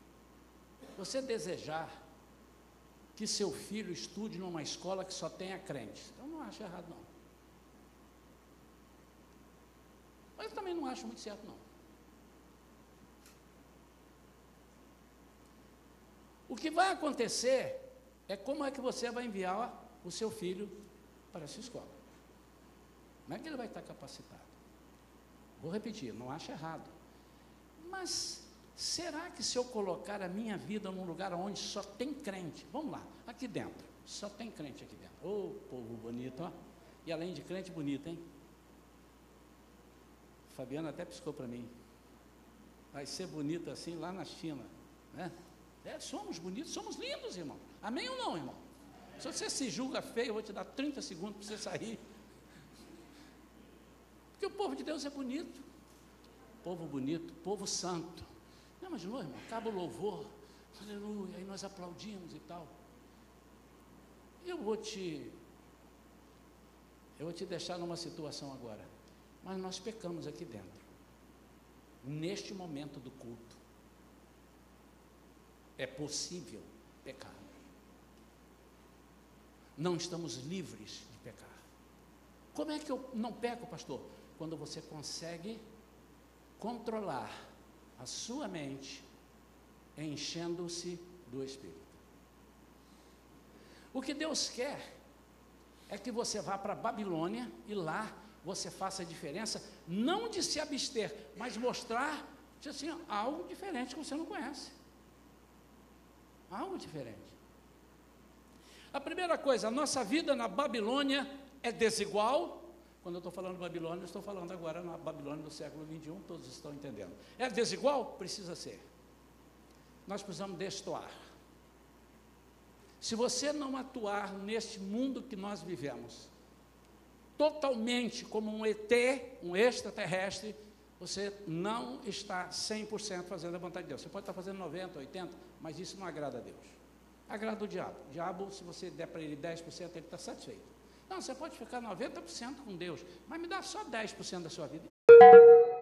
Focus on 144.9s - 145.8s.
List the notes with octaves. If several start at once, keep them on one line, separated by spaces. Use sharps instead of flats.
A#4
F#5
A#4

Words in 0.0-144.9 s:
você desejar que seu filho estude numa escola que só tenha crentes. Eu não acho errado, não. Mas também não acho muito certo, não. O que vai acontecer é como é que você vai enviar o seu filho para essa escola. Como é que ele vai estar capacitado? Vou repetir, não acho errado. Mas será que se eu colocar a minha vida num lugar onde só tem crente, vamos lá, aqui dentro, só tem crente aqui dentro. Ô oh, povo bonito, ó. E além de crente bonito, hein? Fabiana até piscou para mim. Vai ser bonito assim lá na China, né? É, somos bonitos, somos lindos, irmão. Amém ou não, irmão? Se você se julga feio, eu vou te dar 30 segundos para você sair. Porque o povo de Deus é bonito. Povo bonito, povo santo. Não imaginou, irmão? Acaba o louvor, aleluia, aí nós aplaudimos e tal. Eu vou te. Eu vou te deixar numa situação agora. Mas nós pecamos aqui dentro. Neste momento do culto. É possível pecar. Não estamos livres de pecar. Como é que eu não peco, pastor? Quando você consegue controlar a sua mente enchendo-se do Espírito. O que Deus quer é que você vá para Babilônia e lá você faça a diferença, não de se abster, mas mostrar assim, algo diferente que você não conhece. Algo diferente. A primeira coisa, a nossa vida na Babilônia é desigual. Quando eu estou falando Babilônia, eu estou falando agora na Babilônia do século 21, todos estão entendendo. É desigual? Precisa ser. Nós precisamos destoar. Se você não atuar neste mundo que nós vivemos, totalmente como um ET, um extraterrestre, você não está 100% fazendo a vontade de Deus. Você pode estar fazendo 90%, 80%, mas isso não agrada a Deus. Agrada o diabo. O diabo, se você der para ele 10%, ele está satisfeito. Não, você pode ficar 90% com Deus, mas me dá só 10% da sua vida.